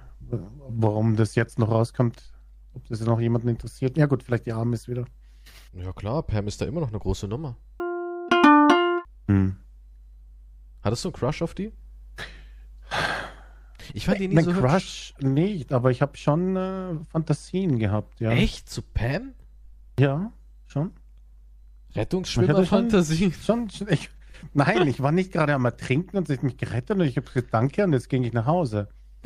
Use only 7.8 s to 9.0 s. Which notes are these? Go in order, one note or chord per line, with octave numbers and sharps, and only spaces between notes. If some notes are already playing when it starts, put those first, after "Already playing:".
Already playing: F4
F4
D4
F4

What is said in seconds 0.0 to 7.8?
warum das jetzt noch rauskommt. Ob das noch jemanden interessiert. Ja gut, vielleicht die Amis wieder. Ja klar, Pam ist da immer noch eine große Nummer.